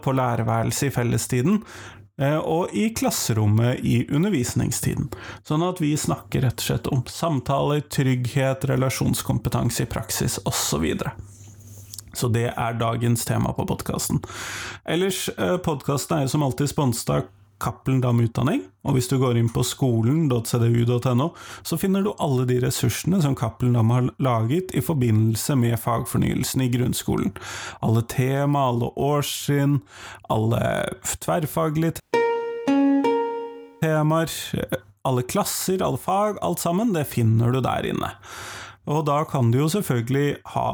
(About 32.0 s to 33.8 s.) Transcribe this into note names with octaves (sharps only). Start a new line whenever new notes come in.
A#4
C#4
A#4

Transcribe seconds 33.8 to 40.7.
temaer, alle klasser, alle fag, alt sammen, det finner du der inne. Og da kan det jo selvfølgelig ha,